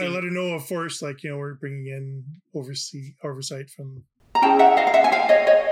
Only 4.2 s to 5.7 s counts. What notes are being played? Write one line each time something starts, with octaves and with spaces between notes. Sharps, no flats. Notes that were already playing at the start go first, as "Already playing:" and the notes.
A#5
C#4 E4 G#4 G5 A5
E5 F#5
D#5 F5
F5
E5 F#5
G#5
F5 G5
C#5 D#5
C#5 D#5